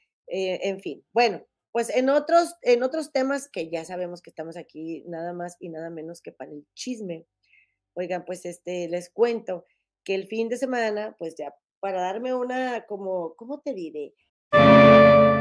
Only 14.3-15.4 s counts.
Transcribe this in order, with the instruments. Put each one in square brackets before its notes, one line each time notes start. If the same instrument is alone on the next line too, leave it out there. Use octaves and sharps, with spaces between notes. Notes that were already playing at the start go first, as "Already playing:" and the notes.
[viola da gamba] F2 C#3 A3 [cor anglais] D5